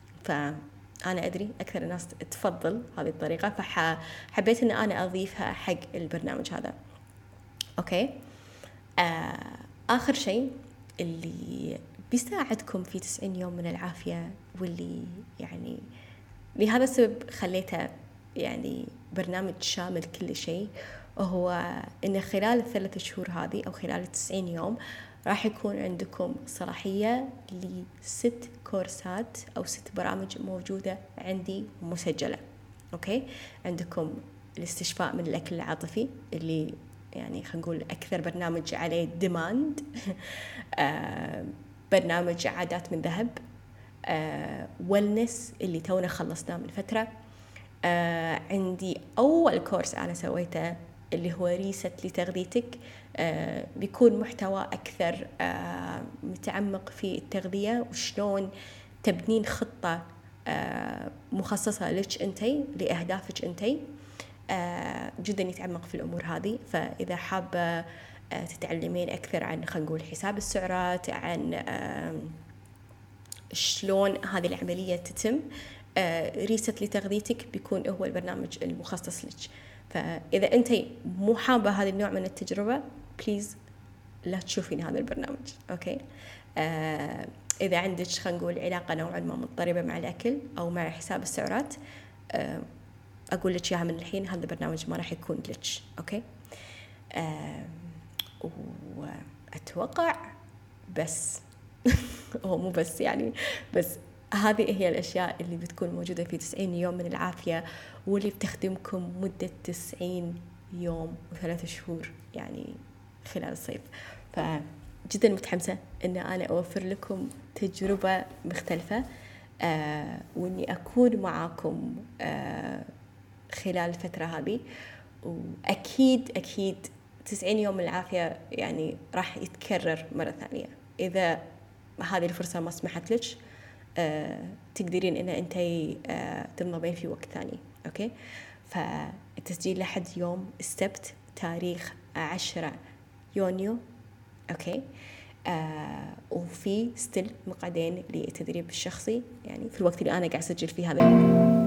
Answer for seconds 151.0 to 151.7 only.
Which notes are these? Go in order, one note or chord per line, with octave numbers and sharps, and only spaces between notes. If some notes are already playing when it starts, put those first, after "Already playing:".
Already playing: C3 F3 A#3 E5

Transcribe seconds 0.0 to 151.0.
فأنا أدري أكثر الناس تفضل هذه الطريقة فحبيت أن أنا أضيفها حق البرنامج هذا. أوكي؟ آه آخر شيء اللي بيساعدكم في 90 يوم من العافية واللي يعني لهذا السبب خليته يعني برنامج شامل كل شيء وهو إن خلال الثلاث شهور هذه أو خلال التسعين يوم راح يكون عندكم صلاحية لست كورسات أو ست برامج موجودة عندي مسجلة. okay؟ عندكم الاستشفاء من الأكل العاطفي اللي يعني خلينا نقول أكثر برنامج عليه demand آه برنامج عادات من ذهب. آه wellness اللي تونا خلصناه من فترة. آه عندي أول كورس أنا سويته اللي هو ريست لتغذيتك آه بيكون محتوى أكثر آه متعمق في التغذية وشلون تبنين خطة آه مخصصة لك أنتي لأهدافك أنتي جدا يتعمق في الأمور هذه. فإذا حابة تتعلمين أكثر عن خلينا نقول حساب السعرات عن شلون هذه العملية تتم reset لتغذيتك بيكون هو البرنامج المخصص لك. فإذا أنت مو حابة هذا النوع من التجربة please لا تشوفين هذا البرنامج okay آه إذا عندك خلينا نقول علاقة نوعا ما مضطربة مع الأكل أو مع حساب السعرات آه أقول لك إياها من الحين هذا البرنامج ما راح يكون لك okay آه وأتوقع بس هو مو بس يعني بس هذه هي الأشياء اللي بتكون موجودة في 90 يوم من العافية واللي بتخدمكم مدة 90 يوم وثلاثة شهور يعني خلال الصيف. فجدا متحمسة أن أنا أوفر لكم تجربة مختلفة آه وإني أكون معاكم آه خلال الفترة هذه. وأكيد أكيد 90 يوم من العافية يعني راح يتكرر مرة ثانية. إذا هذه الفرصة ما سمحت لك تقدرين إن أنت آه تنضمين في وقت ثاني okay؟ فالتسجيل لحد يوم السبت تاريخ عشرة يونيو okay؟ آه وفي still مقعدين للتدريب الشخصي يعني في الوقت اللي أنا قاعد أسجل فيه هذه